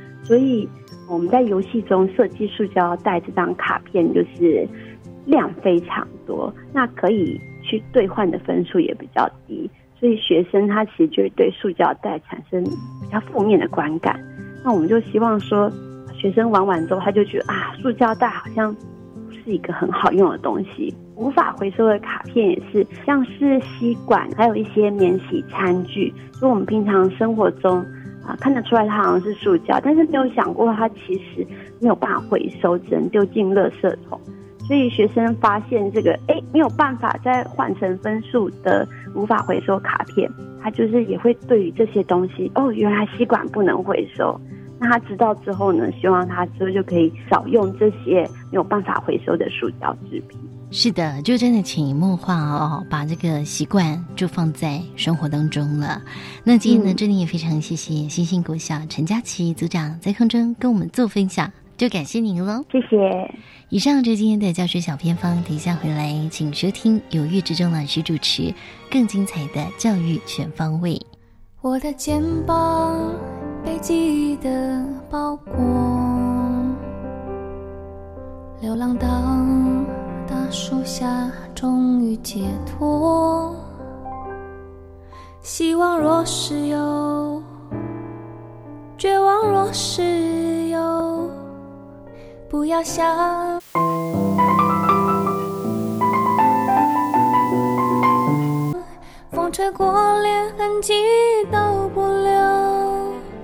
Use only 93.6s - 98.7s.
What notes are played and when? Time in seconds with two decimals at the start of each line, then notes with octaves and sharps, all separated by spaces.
93.75 E3 C6
94.13 G2
94.38 B5
94.48 E3 C6
94.59 D6
94.69 E6
94.83 E6
94.89 G3 D6
95.08 E6
95.26 G3 D6
95.64 A2
96.01 G3 B5
96.13 C6
96.26 B5
96.38 C4 A5
96.68 G5
96.76 D4 A5
96.95 B5
97.14 B2 A5
97.33 B5
97.51 B2
97.78 C6
97.90 B2
98.03 C6
98.27 D3